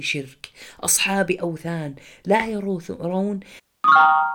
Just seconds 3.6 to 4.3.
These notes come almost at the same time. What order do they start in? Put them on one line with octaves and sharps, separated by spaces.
D#6 C#6 F6 G5 A#5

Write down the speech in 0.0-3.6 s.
شرك. أصحاب أوثان لا يرون